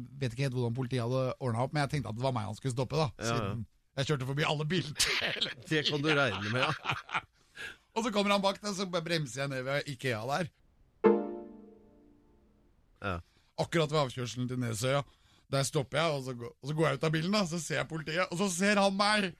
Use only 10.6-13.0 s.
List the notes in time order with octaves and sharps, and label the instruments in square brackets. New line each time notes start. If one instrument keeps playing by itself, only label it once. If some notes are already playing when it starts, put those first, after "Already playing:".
[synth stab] G#3 A#3 D4 F4 A4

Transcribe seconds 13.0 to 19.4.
ja. Akkurat ved avkjørselen til Nesøya. Der stopper jeg, og så, går, og så går jeg ut av bilen, da, så ser jeg politiet, og så ser han meg!